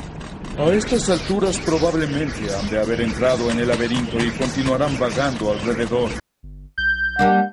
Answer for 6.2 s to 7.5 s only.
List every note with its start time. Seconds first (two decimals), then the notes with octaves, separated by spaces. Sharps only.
6.43 G1
6.78 B1 G6
7.19 G3 A#3 D4 F#5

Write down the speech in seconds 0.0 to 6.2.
A estas alturas probablemente han de haber entrado en el laberinto y continuarán vagando alrededor